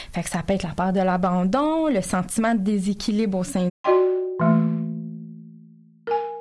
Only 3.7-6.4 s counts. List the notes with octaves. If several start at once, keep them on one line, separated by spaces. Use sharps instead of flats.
F4 F#4 D5 D#5 G5 C6
E3 A3 A#3
A#4 G#5